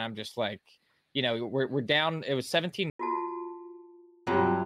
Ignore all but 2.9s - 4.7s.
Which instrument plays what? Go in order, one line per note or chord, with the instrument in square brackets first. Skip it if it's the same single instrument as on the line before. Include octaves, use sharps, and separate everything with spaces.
[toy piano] F4 F#4 A5
[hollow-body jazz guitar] G2 C3 F#3 [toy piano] F4 F#4 C#5